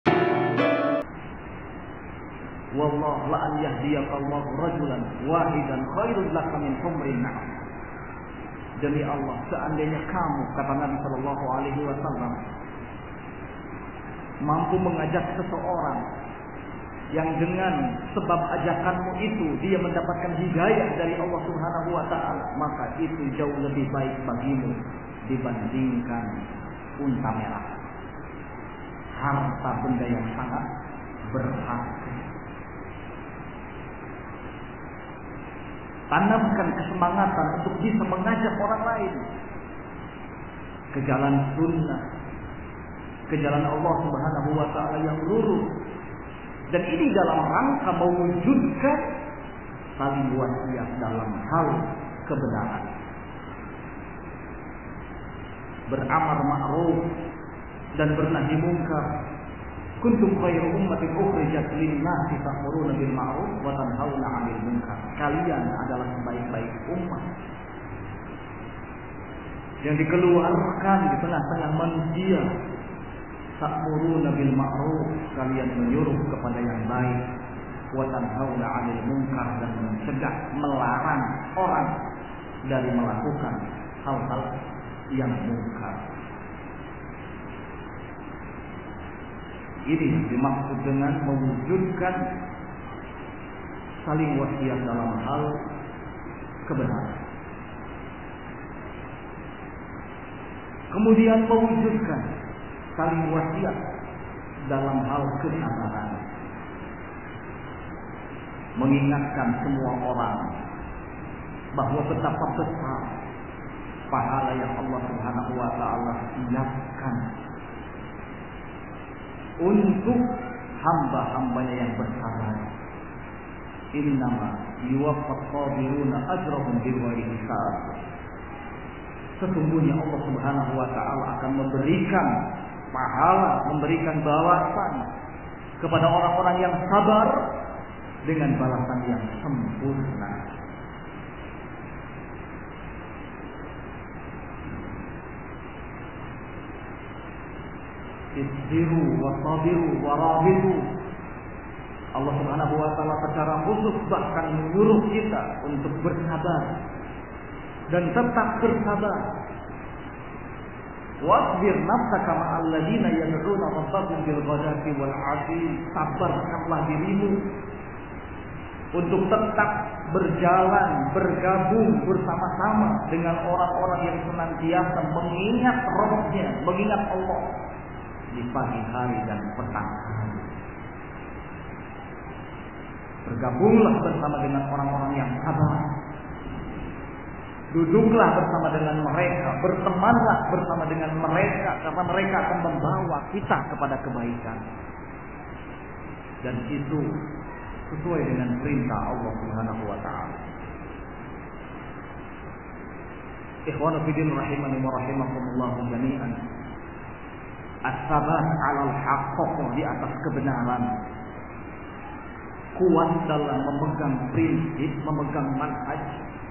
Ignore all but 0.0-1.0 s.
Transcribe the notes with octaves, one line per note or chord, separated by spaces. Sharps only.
B2 D3 E3 F4 F#4
C#4 D4 B4 D5 E5